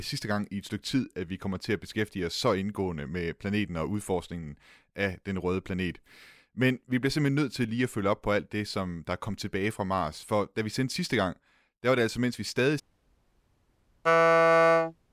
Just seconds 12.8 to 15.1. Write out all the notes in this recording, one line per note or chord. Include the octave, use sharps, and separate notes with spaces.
E3